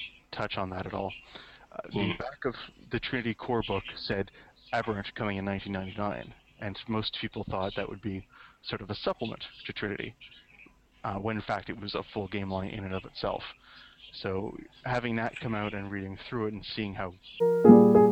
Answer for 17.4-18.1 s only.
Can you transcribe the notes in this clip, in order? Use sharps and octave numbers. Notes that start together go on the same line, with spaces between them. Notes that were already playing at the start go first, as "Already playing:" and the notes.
Already playing: F3 A#4
A#2 G3 G#4
G#4